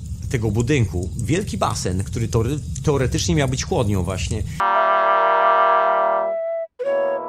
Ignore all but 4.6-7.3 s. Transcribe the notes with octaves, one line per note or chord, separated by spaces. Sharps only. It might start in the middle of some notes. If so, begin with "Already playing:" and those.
Already playing: A#2 G3 A#3
E5
B4
E2 B2 A#3 E4 C#5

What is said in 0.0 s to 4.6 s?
tego budynku. Wielki basen, który teoretycznie miał być chłodnią właśnie.